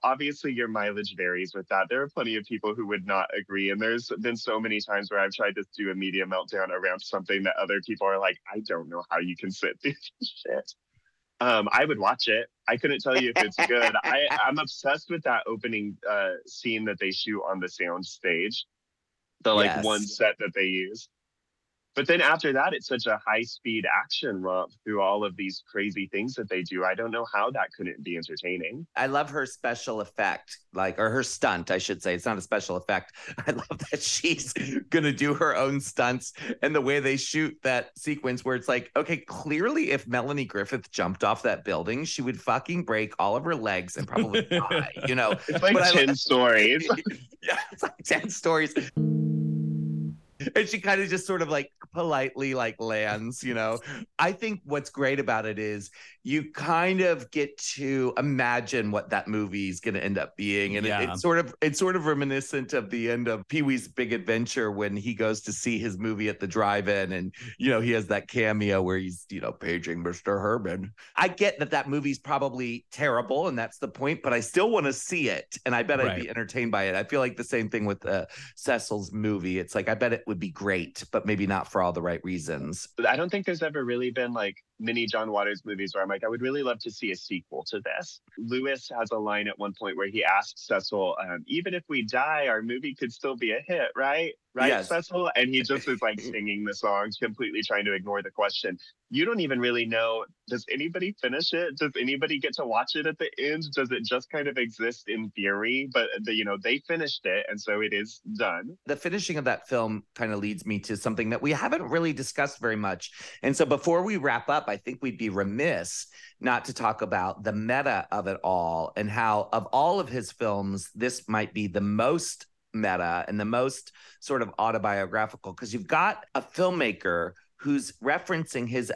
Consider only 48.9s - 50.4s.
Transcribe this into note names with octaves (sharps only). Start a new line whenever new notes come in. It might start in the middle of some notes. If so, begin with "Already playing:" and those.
D#3 A3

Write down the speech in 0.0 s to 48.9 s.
Obviously, your mileage varies with that. There are plenty of people who would not agree. And there's been so many times where I've tried to do a media meltdown around something that other people are like, I don't know how you can sit through this shit. Um, I would watch it. I couldn't tell you if it's good. I, I'm obsessed with that opening uh, scene that they shoot on the sound stage. The like Yes. one set that they use. But then after that, it's such a high speed action romp through all of these crazy things that they do. I don't know how that couldn't be entertaining. I love her special effect, like, or her stunt, I should say. It's not a special effect. I love that she's going to do her own stunts and the way they shoot that sequence where it's like, okay, clearly if Melanie Griffith jumped off that building, she would fucking break all of her legs and probably die, you know? It's like But I 10 li- stories. yeah, it's like 10 stories.